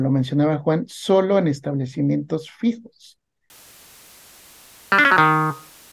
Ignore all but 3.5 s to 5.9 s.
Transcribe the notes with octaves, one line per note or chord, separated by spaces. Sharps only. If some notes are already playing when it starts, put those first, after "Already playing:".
G3
D4
C#4
F#3
D#3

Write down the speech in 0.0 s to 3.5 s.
lo mencionaba Juan, solo en establecimientos fijos.